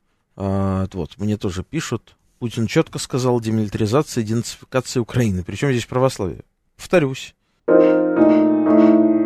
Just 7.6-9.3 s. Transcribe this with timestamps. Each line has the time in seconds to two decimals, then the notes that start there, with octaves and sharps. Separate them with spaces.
7.68 F3 C4 D#4 A#4
8.16 A#2 A3 D#4
8.66 A2 A3 D#4